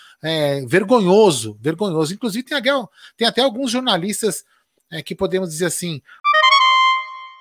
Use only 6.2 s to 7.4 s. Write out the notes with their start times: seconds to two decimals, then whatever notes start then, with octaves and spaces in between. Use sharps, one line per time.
6.25 D6
6.34 D#5
6.43 C6
6.51 C#6
6.60 C6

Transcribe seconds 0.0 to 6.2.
é, vergonhoso, vergonhoso. Inclusive, tem, tem até alguns jornalistas é, que podemos dizer assim,